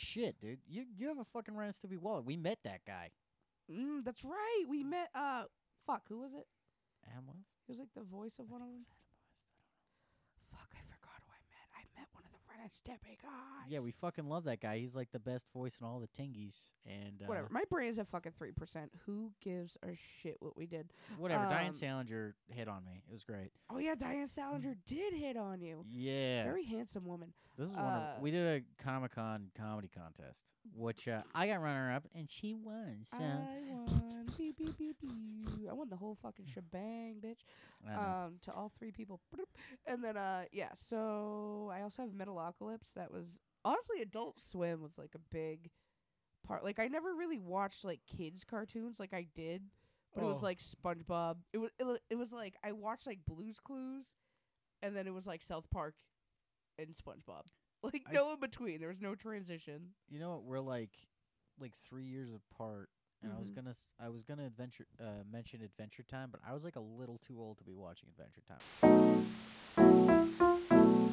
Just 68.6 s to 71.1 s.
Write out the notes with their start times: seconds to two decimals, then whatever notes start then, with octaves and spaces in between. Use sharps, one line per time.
68.82 B2 F#3 A3 D#4
69.77 B2 F#3 A3 E4
70.08 E4
70.40 F4
70.71 B2 F#3 A3 E4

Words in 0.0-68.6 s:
shit, dude. You you have a fucking Ren and Stimpy wallet. We met that guy. Mm, that's right. We met. Uh, fuck. Who was it? Adam West. He was like the voice of I one think of it them. was Adam West. Fuck. I forgot who I met. I met one of the Ren and Stimpy guys. Yeah, we fucking love that guy. He's like the best voice in all the tingies. And uh, Whatever. My brain is at fucking three percent. Who gives a shit what we did? Whatever. Diane Um, Salinger hit on me. It was great. Oh yeah, Diane Salinger did hit on you. Yeah. Very handsome woman. this is one uh, of we did a Comic Con comedy contest, which uh, I got runner up and she won. So I won. Beep, beep, beep, beep. I won the whole fucking shebang, bitch. Um, to all three people. And then uh, yeah. So I also have Metalocalypse. That was honestly Adult Swim was like a big part. Like I never really watched like kids cartoons like I did, but it was Oh. like SpongeBob. It was it, it was like I watched like Blue's Clues, and then it was like South Park and SpongeBob. Like I- no in between. There was no transition. you know what? We're like like three years apart. And I was Mhm. gonna, s- I was gonna adventure, uh, mention Adventure Time, but I was like a little too old to be watching Adventure Time.